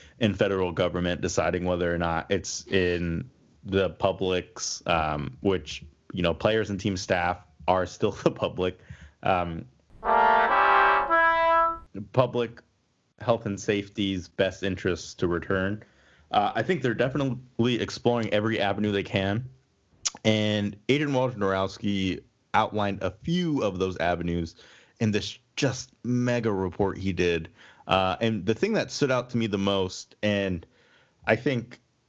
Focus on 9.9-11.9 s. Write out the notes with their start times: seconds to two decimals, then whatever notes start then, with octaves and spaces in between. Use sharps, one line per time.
10.04 G3 A3 A#3
10.48 A#2 G3 C#4 E4 G4 C5
11.09 E4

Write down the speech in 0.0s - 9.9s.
and federal government deciding whether or not it's in the public's, um, which you know players and team staff are still the public, um,